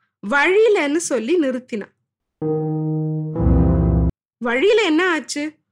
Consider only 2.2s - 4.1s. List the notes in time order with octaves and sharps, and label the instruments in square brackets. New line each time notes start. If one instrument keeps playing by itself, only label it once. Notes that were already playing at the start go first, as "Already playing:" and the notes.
[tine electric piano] D#3
[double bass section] C2 F2 A#2 [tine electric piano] E3